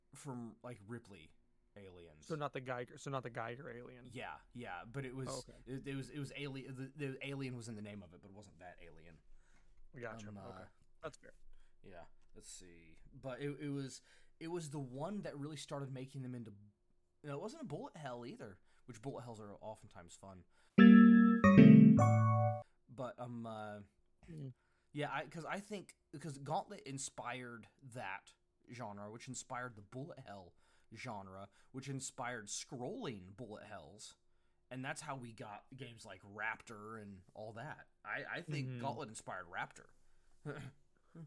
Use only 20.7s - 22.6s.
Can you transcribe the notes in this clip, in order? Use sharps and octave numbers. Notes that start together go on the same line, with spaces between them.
G3 A#3 E6 G#6 A6
G2 G3 C#5 C#6 D#6 A#6
C3 D#3 G3 A3 C4
A2 D5 F#5 C#6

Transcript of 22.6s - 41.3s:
But um, uh, Mm. yeah, I because I think because Gauntlet inspired that genre, which inspired the bullet hell genre, which inspired scrolling bullet hells. And that's how we got games like Raptor and all that. I, I think Mhm. Gauntlet inspired Raptor.